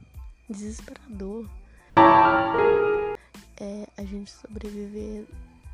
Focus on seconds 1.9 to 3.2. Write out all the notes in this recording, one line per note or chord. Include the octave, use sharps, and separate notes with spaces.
E4 C#5 G5 A5 A#5 D6
F6
G#4 A#4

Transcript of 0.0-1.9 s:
desesperador